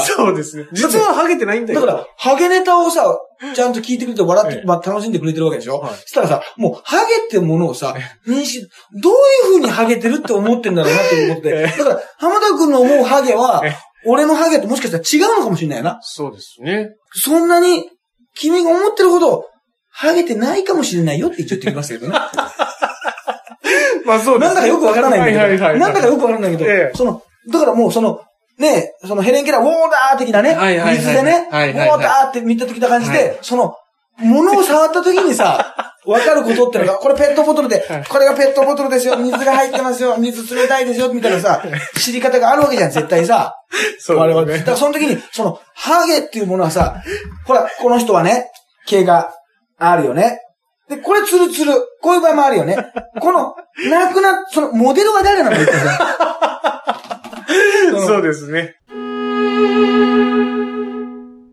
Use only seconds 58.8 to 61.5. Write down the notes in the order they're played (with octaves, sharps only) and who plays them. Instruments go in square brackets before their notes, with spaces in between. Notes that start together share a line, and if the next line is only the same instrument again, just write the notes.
[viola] B3 G#4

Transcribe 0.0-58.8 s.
そうですね。実はハゲてないんだよ。だから、ハゲネタをさ、ちゃんと聞いてくれて笑って、ええまあ、楽しんでくれてるわけでしょ、はいそしたらさ、もう、ハゲってものをさ、認識、どういう風にハゲてるって思ってんだろうなって思って。えだから、浜田君の思うハゲはえ、俺のハゲともしかしたら違うのかもしれないよな。そうですね。そんなに、君が思ってるほど、ハゲてないかもしれないよって一応言ってきますけどね。まあそうなんだかよくわからないんだけど、はいはいはいはいなんだかよくわからないけど、ええその、だからもうその、ね、そのヘレンケラー、ウォーダー的なね、水でね、ウォーダーって見た時な感じで、はいその、物を触った時にさ、 わかることってのが、これペットボトルで、はいこれがペットボトルですよ、水が入ってますよ、水冷たいですよ、みたいなさ、知り方があるわけじゃん、絶対さ。そうねだからその時に、その、ハゲっていうものはさ、ほら、この人はね、毛があるよね。で、これツルツル。こういう場合もあるよね。この、なくな、その、モデルは誰なの？言ってさ。そうですね。